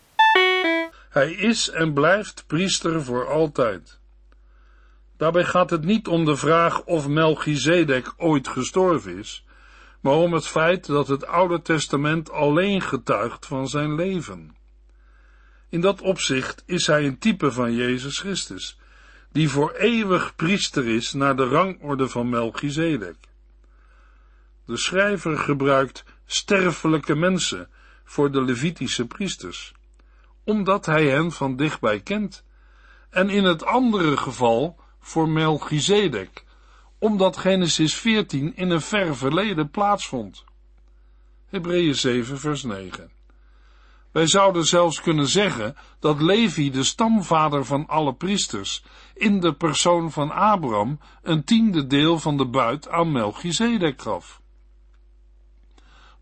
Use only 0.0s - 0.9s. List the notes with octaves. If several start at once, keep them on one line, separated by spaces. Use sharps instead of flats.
A5
F#4
E4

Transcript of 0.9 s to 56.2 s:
Hij is en blijft priester voor altijd. Daarbij gaat het niet om de vraag of Melchizedek ooit gestorven is, maar om het feit dat het Oude Testament alleen getuigt van zijn leven. In dat opzicht is hij een type van Jezus Christus, die voor eeuwig priester is naar de rangorde van Melchizedek. De schrijver gebruikt sterfelijke mensen voor de Levitische priesters, omdat hij hen van dichtbij kent, en in het andere geval voor Melchizedek, omdat Genesis 14 in een ver verleden plaatsvond. Hebreeën 7 vers 9. Wij zouden zelfs kunnen zeggen dat Levi, de stamvader van alle priesters, in de persoon van Abraham een tiende deel van de buit aan Melchizedek gaf.